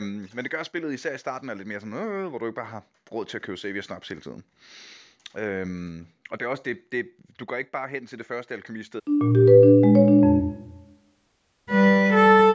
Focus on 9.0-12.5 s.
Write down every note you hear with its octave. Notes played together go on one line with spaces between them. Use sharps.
D4
A#2
G4
B4
D4
G#3
C#5
D4
F2
G3 B4
A4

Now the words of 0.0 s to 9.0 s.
Øhm, men det gør spillet især i starten er lidt mere sådan, øh, hvor du ikke bare har råd til at købe save snaps hele tiden. Øhm, og det er også det, det, du går ikke bare hen til det første alkemisted.